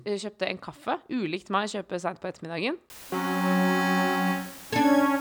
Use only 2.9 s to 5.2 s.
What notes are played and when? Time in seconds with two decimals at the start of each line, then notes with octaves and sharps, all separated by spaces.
3.12 F#3 C4 C#4
4.73 C#4 D4 A4 G#6